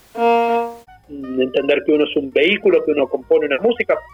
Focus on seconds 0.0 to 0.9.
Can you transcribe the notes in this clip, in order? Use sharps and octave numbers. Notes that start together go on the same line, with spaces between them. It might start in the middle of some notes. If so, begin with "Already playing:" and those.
A#3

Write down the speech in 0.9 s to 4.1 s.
entender que uno es un vehículo, que uno compone una música,